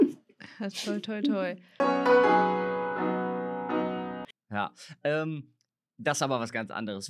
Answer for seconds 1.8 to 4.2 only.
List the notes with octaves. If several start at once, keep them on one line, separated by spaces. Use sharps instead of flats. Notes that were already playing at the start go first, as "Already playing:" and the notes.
Already playing: F#3 B3 C#4 D#4 C#5
B3 B4
F#3 B3 D#4 G#4
F#3 B3 D#4
F#3 B3 D#4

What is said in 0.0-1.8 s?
Toll, toll, toll.